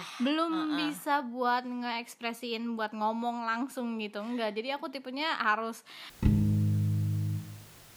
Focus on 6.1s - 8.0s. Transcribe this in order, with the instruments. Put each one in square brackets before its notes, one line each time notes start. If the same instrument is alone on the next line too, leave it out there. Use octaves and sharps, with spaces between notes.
[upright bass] G#2 D#3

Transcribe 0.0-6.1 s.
Nggak- belum bisa buat ngeekspresiin buat ngomong langsung gitu. Enggak jadi aku tipenya harus